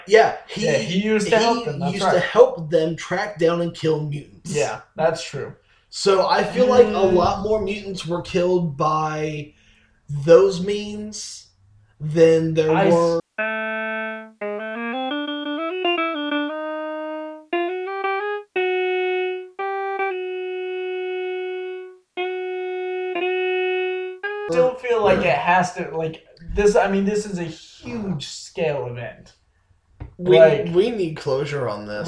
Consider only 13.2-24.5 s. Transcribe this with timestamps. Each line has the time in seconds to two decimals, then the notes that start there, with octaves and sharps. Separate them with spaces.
13.39 A3
14.42 G#3
14.59 A3
14.76 A#3
14.93 C4
15.11 D4
15.28 D4
15.45 D4
15.58 E4
15.71 F#4
15.85 F4
15.98 E4
16.15 D4
16.31 D4
16.49 D#4
17.53 F4
17.69 F#4
17.87 G4
18.04 G4
18.21 G#4
18.56 F#4
19.59 G4
19.99 G4
20.11 F#4
22.18 F#4
23.15 F4
23.21 F#4
24.24 G#4